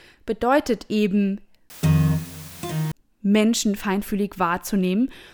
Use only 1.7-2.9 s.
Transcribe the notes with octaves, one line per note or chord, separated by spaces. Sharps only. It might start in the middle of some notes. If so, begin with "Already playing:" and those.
F2 D#3 D#4
F4
D#3 D#4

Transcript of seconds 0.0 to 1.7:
bedeutet eben,